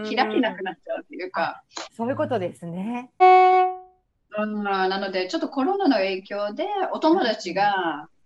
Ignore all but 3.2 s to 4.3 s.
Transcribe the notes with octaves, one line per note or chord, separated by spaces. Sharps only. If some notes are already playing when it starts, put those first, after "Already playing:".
Already playing: F#4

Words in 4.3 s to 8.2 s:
うん、なので、ちょっとコロナの影響でお友達が、